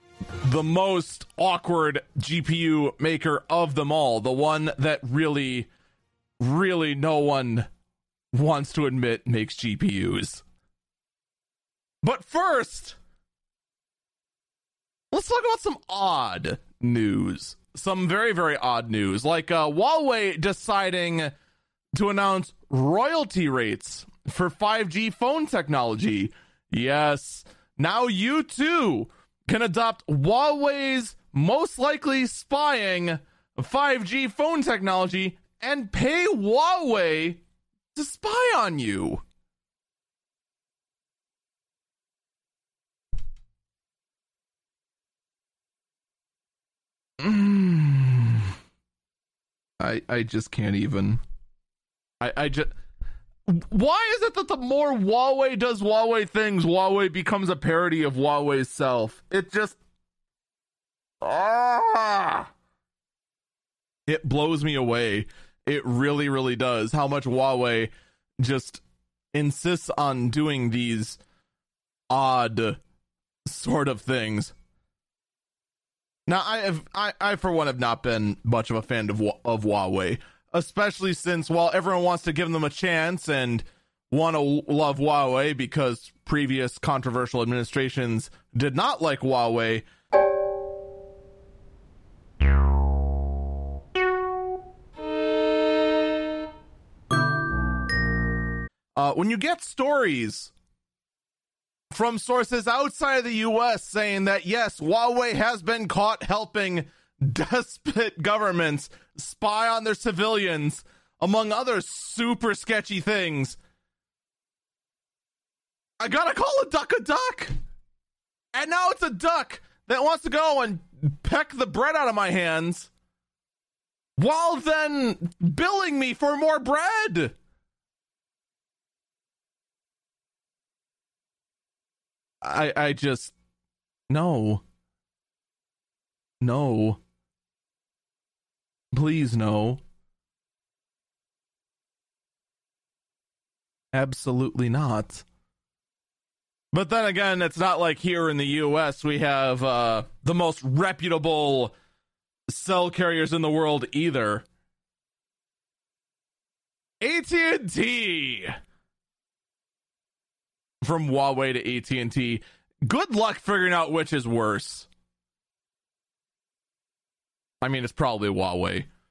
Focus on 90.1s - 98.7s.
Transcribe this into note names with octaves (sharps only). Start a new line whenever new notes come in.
G4 C#5 D5 G5 G#5
C#2
F#4
D#4 A4
B2 D3 E4 D6 G6
B1
A#1 A#6